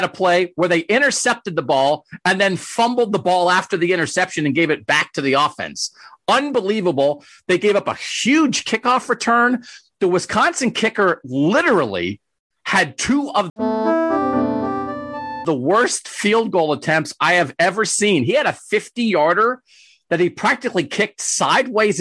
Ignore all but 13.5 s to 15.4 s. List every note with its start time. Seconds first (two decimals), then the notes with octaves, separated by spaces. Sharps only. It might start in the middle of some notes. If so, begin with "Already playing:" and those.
13.59 A3 B3
13.85 E4
14.10 D4 G4
14.21 C4
14.33 A3 B3 D4
14.62 G4
14.87 D5
15.13 A5